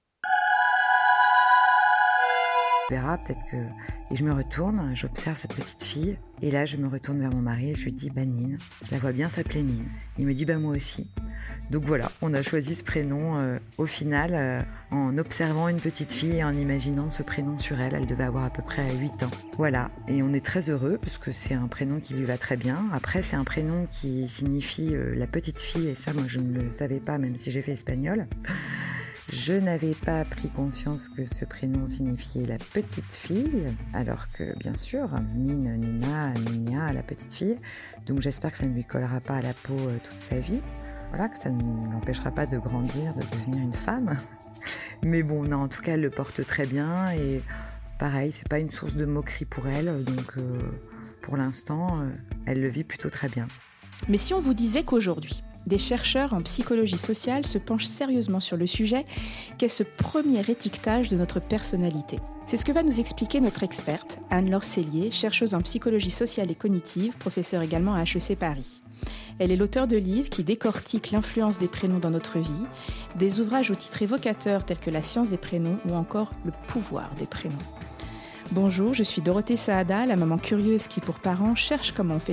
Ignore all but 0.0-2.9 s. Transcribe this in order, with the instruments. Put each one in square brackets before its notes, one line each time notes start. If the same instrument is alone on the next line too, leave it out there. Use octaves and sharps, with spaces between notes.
[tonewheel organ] F#5 G#5
[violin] B5
B4 F5